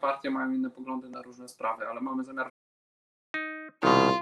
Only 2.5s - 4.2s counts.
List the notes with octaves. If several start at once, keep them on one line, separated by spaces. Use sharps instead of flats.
D#4
C2 B2 D#3 F4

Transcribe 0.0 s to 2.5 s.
partie mają inne poglądy na różne sprawy, ale mamy zamiar